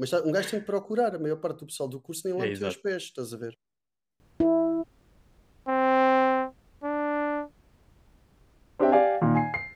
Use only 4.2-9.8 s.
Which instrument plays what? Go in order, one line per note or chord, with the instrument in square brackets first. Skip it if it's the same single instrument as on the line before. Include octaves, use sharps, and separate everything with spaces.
[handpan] E4
[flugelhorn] C4
D4
[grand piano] C4 D4 G4 C#5 E5 G5
G4 D5 F5 G#5
A#2 D#3
G#5 C7
C7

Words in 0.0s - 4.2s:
Mas um gajo tem que procurar, a maior parte do pessoal do curso nem lá é, os pés, estás a ver?